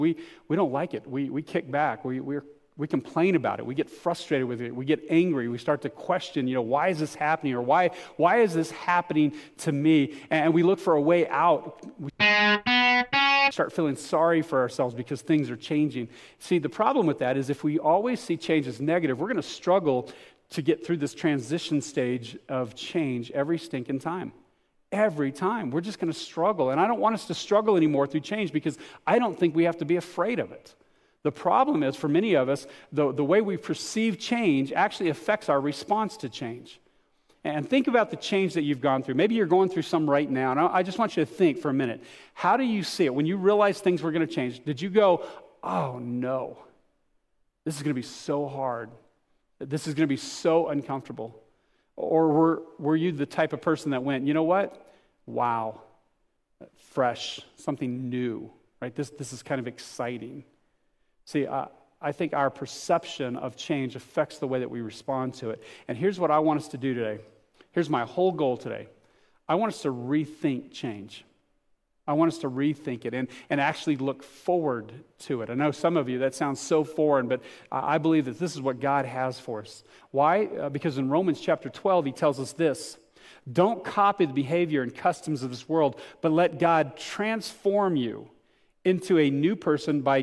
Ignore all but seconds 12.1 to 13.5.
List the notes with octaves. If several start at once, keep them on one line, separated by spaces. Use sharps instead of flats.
G#3
B3
C#4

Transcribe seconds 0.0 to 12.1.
we, we don't like it. We, we kick back. We, we're we complain about it. We get frustrated with it. We get angry. We start to question, you know, why is this happening? Or why, why is this happening to me? And we look for a way out. We